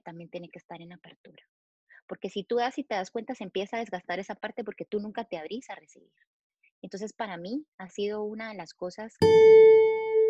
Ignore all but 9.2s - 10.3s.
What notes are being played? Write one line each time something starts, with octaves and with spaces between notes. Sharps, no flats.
A4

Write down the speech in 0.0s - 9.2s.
también tiene que estar en apertura. Porque si tú das y te das cuenta, se empieza a desgastar esa parte porque tú nunca te abrís a recibir. Entonces, para mí ha sido una de las cosas